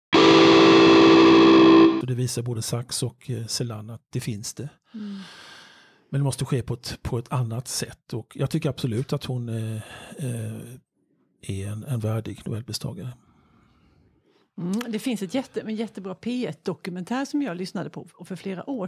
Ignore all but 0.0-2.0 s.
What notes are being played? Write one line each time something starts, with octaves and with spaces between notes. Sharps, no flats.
E4 G4 A4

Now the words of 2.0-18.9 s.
Och det visar både Sachs och eh, Celan att det finns det. Mm. Men det måste ske på ett, på ett annat sätt. Och jag tycker absolut att hon eh, eh är en, en värdig Nobelpristagare. Mm, det finns ett jätte, en jättebra P1-dokumentär som jag lyssnade på för flera år